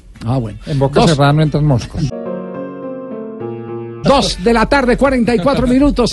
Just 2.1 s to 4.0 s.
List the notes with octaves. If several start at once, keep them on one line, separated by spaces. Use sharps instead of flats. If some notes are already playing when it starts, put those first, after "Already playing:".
Already playing: F#3 A#3 C#5 D#5
F#3 C5
C#3 C5
C4
A3
A#2
A#2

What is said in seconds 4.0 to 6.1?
dos de la tarde, 44 minutos.